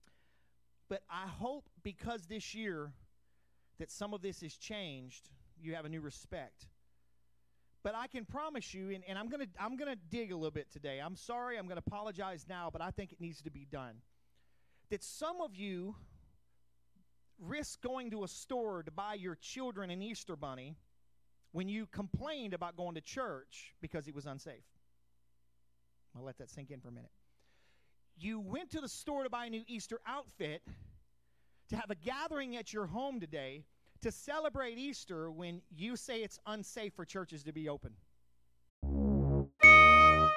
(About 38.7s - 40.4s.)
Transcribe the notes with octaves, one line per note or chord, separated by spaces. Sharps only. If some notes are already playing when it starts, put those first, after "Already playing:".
C#2
D#2 D#5 C#7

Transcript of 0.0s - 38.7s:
But I hope because this year that some of this has changed, you have a new respect. But I can promise you, and, and I'm gonna I'm gonna dig a little bit today. I'm sorry, I'm gonna apologize now, but I think it needs to be done. That some of you risk going to a store to buy your children an Easter bunny when you complained about going to church because it was unsafe. I'll let that sink in for a minute. You went to the store to buy a new Easter outfit to have a gathering at your home today to celebrate Easter when you say it's unsafe for churches to be open.